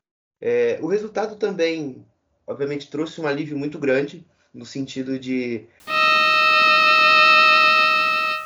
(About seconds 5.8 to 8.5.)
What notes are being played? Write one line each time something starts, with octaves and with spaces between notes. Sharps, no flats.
D#5 E6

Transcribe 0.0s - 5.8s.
É, o resultado também, obviamente, trouxe um alívio muito grande, no sentido de